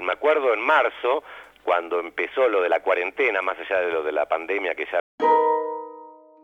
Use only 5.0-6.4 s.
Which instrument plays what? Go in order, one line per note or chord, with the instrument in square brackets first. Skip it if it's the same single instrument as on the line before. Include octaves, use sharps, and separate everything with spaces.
[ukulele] D#4 A#4 B4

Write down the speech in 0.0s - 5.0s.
Me acuerdo en marzo, cuando empezó lo de la cuarentena, más allá de lo de la pandemia que ya